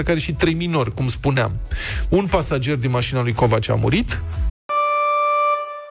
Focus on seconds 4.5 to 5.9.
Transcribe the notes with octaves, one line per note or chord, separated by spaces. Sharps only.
D5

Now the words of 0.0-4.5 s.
care și trei minori, cum spuneam. Un pasager din mașina lui Covaci a murit,